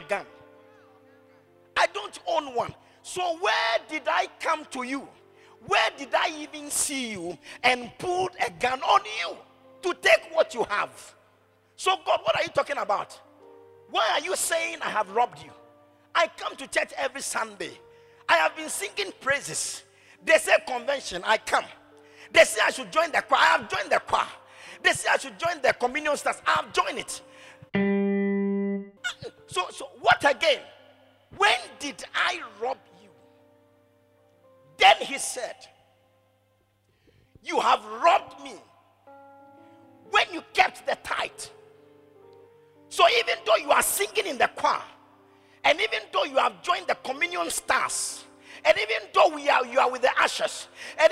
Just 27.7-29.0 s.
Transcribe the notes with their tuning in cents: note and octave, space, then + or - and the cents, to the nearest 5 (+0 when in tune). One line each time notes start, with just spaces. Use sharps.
G3 +25